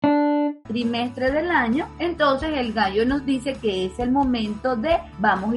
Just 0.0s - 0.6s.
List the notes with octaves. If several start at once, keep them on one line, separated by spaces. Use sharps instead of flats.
D4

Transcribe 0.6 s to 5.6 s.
trimestre del año, entonces el gallo nos dice que es el momento de vamos a